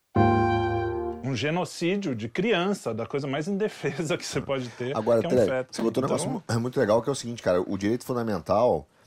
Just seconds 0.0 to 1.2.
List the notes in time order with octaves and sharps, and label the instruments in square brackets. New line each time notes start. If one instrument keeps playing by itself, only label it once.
[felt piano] D#2 [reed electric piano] G#2 [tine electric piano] F4 [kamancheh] G5